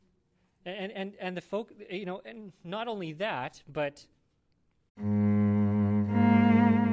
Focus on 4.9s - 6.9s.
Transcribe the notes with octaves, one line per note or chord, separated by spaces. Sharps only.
G#2
G#2 A#3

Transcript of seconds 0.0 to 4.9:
and, and, and the folk, you know, and not only that, but,